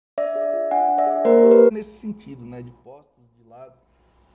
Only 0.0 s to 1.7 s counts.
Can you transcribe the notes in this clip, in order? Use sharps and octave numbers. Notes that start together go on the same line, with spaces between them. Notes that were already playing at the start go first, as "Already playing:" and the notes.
D4 D5 E5
G#4
F4
D4 F#5 G#5
D4
D5 E5
G#4
A#3 A#4 C5
G4
B4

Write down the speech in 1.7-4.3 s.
nesse sentido, né, de postos de lado.